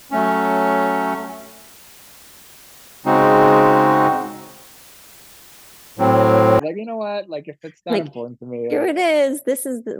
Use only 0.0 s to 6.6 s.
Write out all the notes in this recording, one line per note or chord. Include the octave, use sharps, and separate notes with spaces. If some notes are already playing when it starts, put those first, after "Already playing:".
F#3 A3 C#4
C#3 G#3 C4 D#4 F#4
A2 F#3 C4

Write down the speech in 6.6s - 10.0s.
Like you know what? Like if it's not Like, important to me, Here like, it is. This is the,